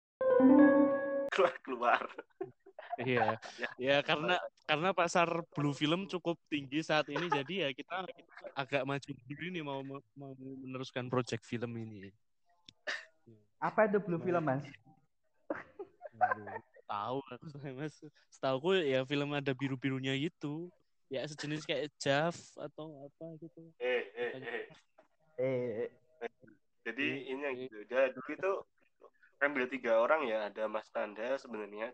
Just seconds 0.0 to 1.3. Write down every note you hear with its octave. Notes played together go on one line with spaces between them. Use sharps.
C5
B4
C4
D4
C#5